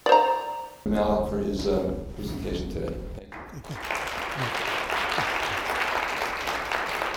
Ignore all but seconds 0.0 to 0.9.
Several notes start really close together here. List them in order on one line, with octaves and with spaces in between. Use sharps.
D5 C5 A#5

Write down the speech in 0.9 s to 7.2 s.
Malec for his uh, presentation today. Thank you.